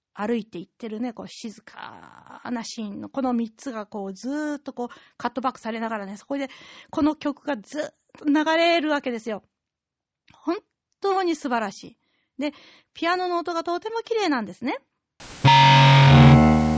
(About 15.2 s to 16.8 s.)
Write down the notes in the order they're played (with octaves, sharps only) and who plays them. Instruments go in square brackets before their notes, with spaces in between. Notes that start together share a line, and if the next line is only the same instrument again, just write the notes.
[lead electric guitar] C#3 A#5
[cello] D#2 F#5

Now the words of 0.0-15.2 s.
歩いていってるね、こう、静かなシーンの、この三つがこう、ずーっとこう、カットバックされながらね、そこで、この曲がずーっと流れるわけですよ。本当に素晴らしい。で、ピアノの音がとても綺麗なんですね。